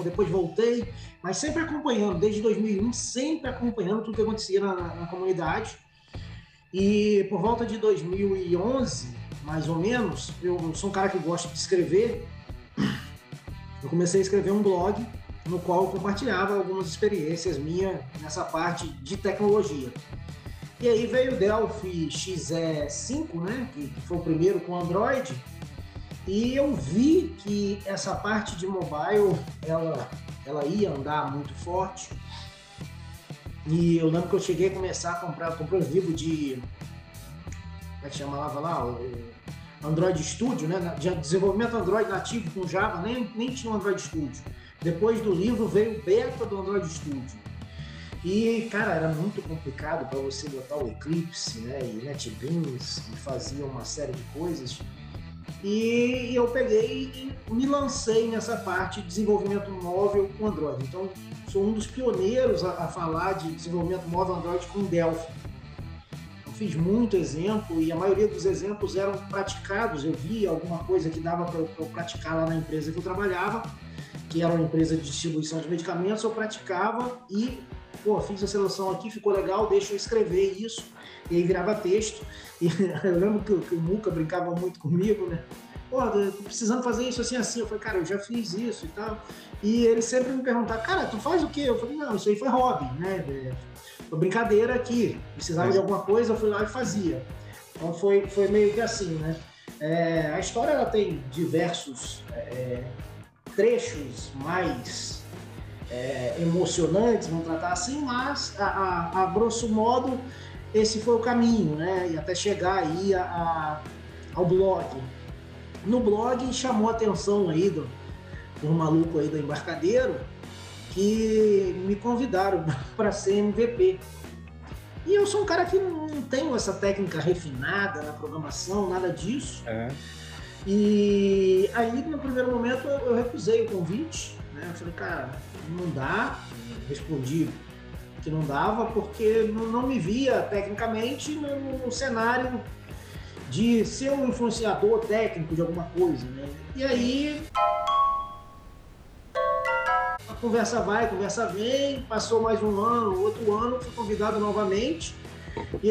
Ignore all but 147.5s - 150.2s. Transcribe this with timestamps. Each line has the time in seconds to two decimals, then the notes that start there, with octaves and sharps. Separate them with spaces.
147.55 D#5 F5 G#5 C6 E6
147.87 C#6
149.35 C5 D5 E5 C#6
149.65 C5 A#5 F6 B6
149.86 F#5 B5 E6 G#6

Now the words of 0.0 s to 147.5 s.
depois voltei, mas sempre acompanhando, desde 2001, sempre acompanhando tudo que acontecia na, na comunidade. E por volta de 2011, mais ou menos, eu sou um cara que gosta de escrever. Eu comecei a escrever um blog no qual eu compartilhava algumas experiências minhas nessa parte de tecnologia. E aí veio o Delphi XE5, né, que foi o primeiro com Android, e eu vi que essa parte de mobile, ela, ela ia andar muito forte. E eu lembro que eu cheguei a começar a comprar, comprei um livro de, como é que chamava lá, o Android Studio, né, de desenvolvimento Android nativo com Java, nem, nem tinha um Android Studio. Depois do livro veio o beta do Android Studio. E, cara, era muito complicado para você botar o Eclipse, né, e NetBeans, e fazia uma série de coisas. E eu peguei e me lancei nessa parte de desenvolvimento móvel com Android. Então, sou um dos pioneiros a, a falar de desenvolvimento móvel Android com Delphi. Eu fiz muito exemplo e a maioria dos exemplos eram praticados. Eu vi alguma coisa que dava para eu praticar lá na empresa que eu trabalhava, que era uma empresa de distribuição de medicamentos, eu praticava e pô, fiz a seleção aqui, ficou legal, deixa eu escrever isso, e aí virava texto. E eu lembro que, que o Muca brincava muito comigo, né? Pô, tô precisando fazer isso assim, assim. Eu falei, cara, eu já fiz isso e tal. E ele sempre me perguntava, cara, tu faz o quê? Eu falei, não, isso aí foi hobby, né? É, foi brincadeira aqui. Precisava de alguma coisa, eu fui lá e fazia. Então foi, foi meio que assim, né? É, a história ela tem diversos é, trechos mais é, emocionantes, vamos tratar assim, mas a, a, a, grosso modo esse foi o caminho, né? E até chegar aí a, ao blog. No blog chamou a atenção aí do, do maluco aí do embarcadeiro que me convidaram para ser MVP. E eu sou um cara que não tenho essa técnica refinada na programação, nada disso. É. E aí, no primeiro momento, eu recusei o convite. Né? Eu falei, cara, não dá. Respondi que não dava porque não me via tecnicamente no, cenário de ser um influenciador técnico de alguma coisa, né? E aí